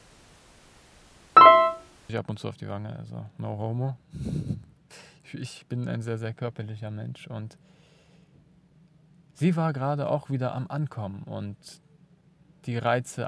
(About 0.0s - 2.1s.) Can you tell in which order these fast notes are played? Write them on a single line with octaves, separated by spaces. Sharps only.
E6 C6 E5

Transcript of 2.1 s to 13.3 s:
ich ab und zu auf die Wange, also no homo. Ich bin ein sehr, sehr körperlicher Mensch und sie war gerade auch wieder am Ankommen und die Reize